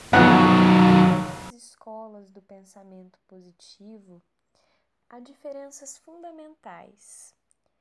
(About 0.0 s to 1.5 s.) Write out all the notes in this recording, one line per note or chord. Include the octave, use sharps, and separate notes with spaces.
F2 D#3 F#3 B3 F#5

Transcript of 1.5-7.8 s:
escolas do pensamento positivo, há diferenças fundamentais